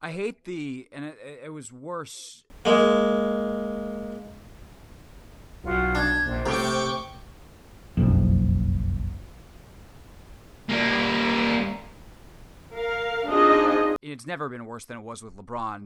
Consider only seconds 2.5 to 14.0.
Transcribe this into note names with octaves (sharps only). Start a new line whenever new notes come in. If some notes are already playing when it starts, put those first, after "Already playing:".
G#3 A#3
B1 F4 F#4 F#5
D4 G#6
A#1 C5
A2 C3 G5 C#6 D6
F#1 B1 F2
G3 A#3
A#4 F5
C4 D4 D#4 F4 G#4 D#5